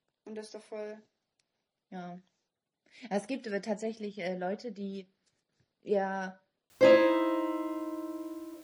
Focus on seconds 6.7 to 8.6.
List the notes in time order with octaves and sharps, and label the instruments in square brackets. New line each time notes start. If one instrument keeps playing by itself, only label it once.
[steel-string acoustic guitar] D#4 E4 C5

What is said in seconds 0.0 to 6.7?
Und das ist doch voll. Ja. Es gibt aber tatsächlich äh, Leute, die ja